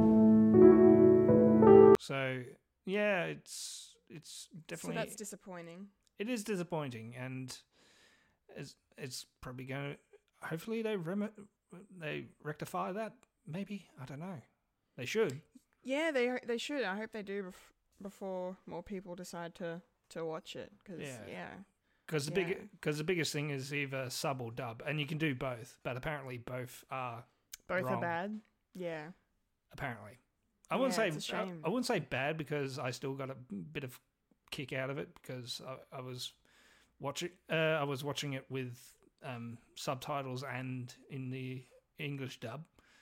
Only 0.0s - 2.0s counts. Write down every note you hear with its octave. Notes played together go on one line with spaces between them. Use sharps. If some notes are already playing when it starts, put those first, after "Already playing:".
Already playing: A2 E3 A3
A2 E3 F#4
E4
F#4
A2 E3 B4
A4
G4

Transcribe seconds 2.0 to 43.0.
So yeah, it's it's definitely So that's disappointing. it is disappointing and it's it's probably going to hopefully they rem- they rectify that maybe I don't know they should Yeah, they they should. I hope they do bef- before more people decide to to watch it. Because Yeah. yeah. because the Yeah. big because the biggest thing is either sub or dub and you can do both but apparently both are both Wrong. are bad. Yeah. apparently I wouldn't Yeah, say I. I wouldn't say bad because I still got a bit of kick out of it because I, I was watching uh, I was watching it with um, subtitles and in the English dub